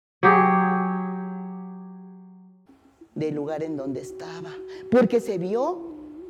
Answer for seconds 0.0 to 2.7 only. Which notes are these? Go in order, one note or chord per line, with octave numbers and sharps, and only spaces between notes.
F#3 G4 G#4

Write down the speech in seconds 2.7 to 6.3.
del lugar en donde estaba, porque se vio,